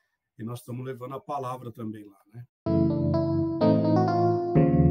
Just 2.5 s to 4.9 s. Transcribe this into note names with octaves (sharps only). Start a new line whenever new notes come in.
F#2 C#3 E3 A3 E4
D4
E4
A2 E3 A3 C4 D#4
D#4
F#4
F4
D#2 C#3 F3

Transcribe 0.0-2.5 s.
E nós estamos levando a palavra também lá, né?